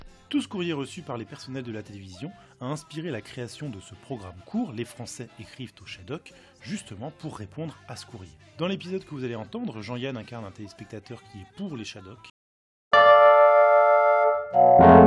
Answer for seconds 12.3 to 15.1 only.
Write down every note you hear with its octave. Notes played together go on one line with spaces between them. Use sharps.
A4 D5 F5
B2 F#3 C#5 F5 F#5
F2 G#3 A3 A#4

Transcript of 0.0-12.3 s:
Tout ce courrier reçu par les personnels de la télévision a inspiré la création de ce programme court, Les Français écrivent au Shadok, justement pour répondre à ce courrier. Dans l'épisode que vous allez entendre, Jean-Yann incarne un téléspectateur qui est pour les Shadok